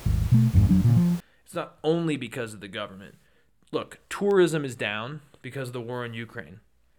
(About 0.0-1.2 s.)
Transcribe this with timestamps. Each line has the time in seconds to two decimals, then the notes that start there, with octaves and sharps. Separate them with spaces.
0.06 D#1 G#1
0.32 B2 A3
0.53 A#1 F2 G#2
0.69 F1 E2 F#3 D4
0.84 A#2 C#3
0.96 F3